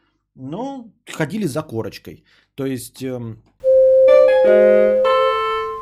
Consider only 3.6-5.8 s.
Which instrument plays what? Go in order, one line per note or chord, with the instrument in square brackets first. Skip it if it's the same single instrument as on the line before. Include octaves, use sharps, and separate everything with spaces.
[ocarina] C5
[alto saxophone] D5
G#5
[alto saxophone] G#3 [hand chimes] F#4 D#5
[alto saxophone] A4 [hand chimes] C6